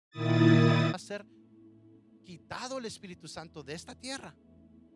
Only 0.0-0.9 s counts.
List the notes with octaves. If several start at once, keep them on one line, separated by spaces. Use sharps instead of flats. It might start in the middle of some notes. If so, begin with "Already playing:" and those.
A#2 D#3 E4 D#6 A6